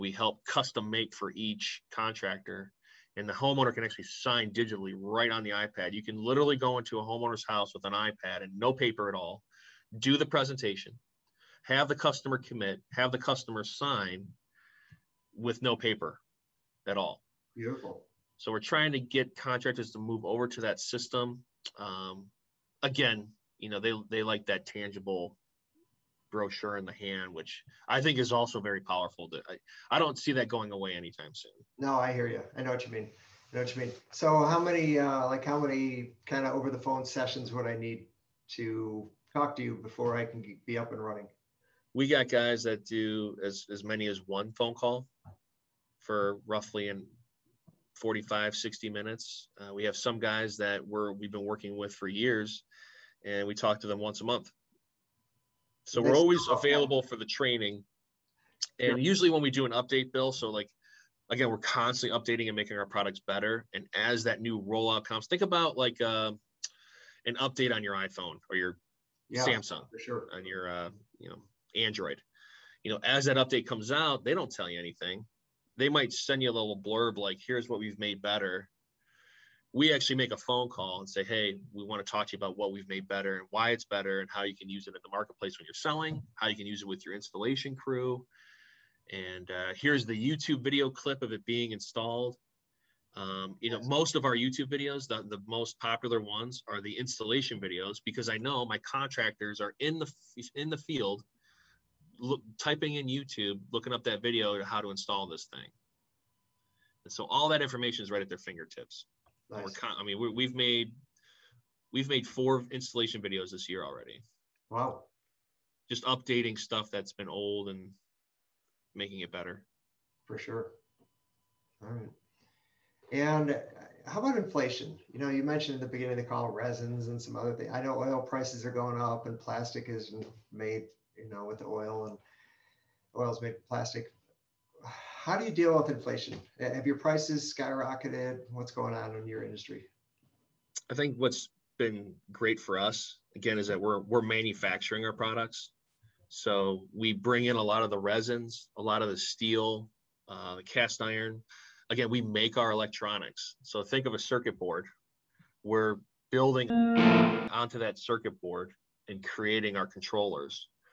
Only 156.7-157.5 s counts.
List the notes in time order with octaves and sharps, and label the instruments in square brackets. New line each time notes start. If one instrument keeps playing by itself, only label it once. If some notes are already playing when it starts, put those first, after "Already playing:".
Already playing: [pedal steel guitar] A#3
[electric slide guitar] A2 F3 A3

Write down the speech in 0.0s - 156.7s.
we help custom make for each contractor. And the homeowner can actually sign digitally right on the iPad. You can literally go into a homeowner's house with an iPad and no paper at all, do the presentation, have the customer commit, have the customer sign with no paper at all. Beautiful. So we're trying to get contractors to move over to that system. Um, again, you know, they they like that tangible brochure in the hand, which I think is also very powerful. To, I, I don't see that going away anytime soon. No, I hear you. I know what you mean. I know what you mean. So how many uh, like how many kind of over the phone sessions would I need to talk to you before I can be up and running? we got guys that do as, as many as one phone call for roughly in 45 60 minutes. Uh, we have some guys that we're we've been working with for years and we talk to them once a month. So we're always available for the training. And usually when we do an update bill so like again we're constantly updating and making our products better. And as that new rollout comes think about like uh, an update on your iphone or your yeah, samsung for sure. on your uh, you know Android. You know, as that update comes out, they don't tell you anything. They might send you a little blurb like, here's what we've made better. We actually make a phone call and say, hey, we want to talk to you about what we've made better and why it's better and how you can use it in the marketplace when you're selling, how you can use it with your installation crew. And uh, here's the YouTube video clip of it being installed. Um, you know, most of our YouTube videos, the, the most popular ones are the installation videos because I know my contractors are in the in the field look, typing in YouTube, looking up that video to how to install this thing. And so all that information is right at their fingertips. Nice. Con- I mean, we have made we've made four installation videos this year already. Wow. Just updating stuff that's been old and making it better. For sure. All right. And how about inflation? You know, you mentioned in the beginning of the call resins and some other things. I know oil prices are going up and plastic is made you know, with the oil and oil's made plastic. How do you deal with inflation? Have your prices skyrocketed? What's going on in your industry? I think what's been great for us again is that we're we're manufacturing our products. So we bring in a lot of the resins, a lot of the steel, uh, the cast iron, again, we make our electronics. So think of a circuit board. We're building